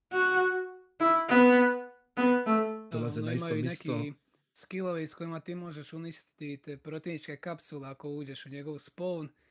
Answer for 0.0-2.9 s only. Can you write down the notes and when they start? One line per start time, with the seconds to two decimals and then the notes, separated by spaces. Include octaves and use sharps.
0.12 F#4
1.00 E4
1.29 B3
2.17 B3
2.46 A3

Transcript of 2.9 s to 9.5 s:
dolaze ono, na isto isto. neki skillovi s kojima ti možeš uništiti te protivničke kapsule ako uđeš u njegov spawn.